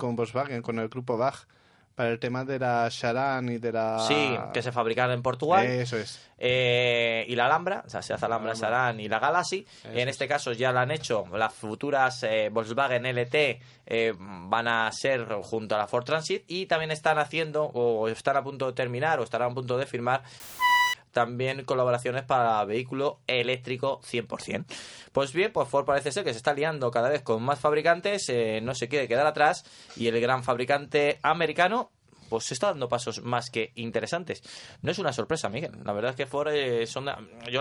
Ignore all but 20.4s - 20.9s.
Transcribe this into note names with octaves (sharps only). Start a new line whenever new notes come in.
B5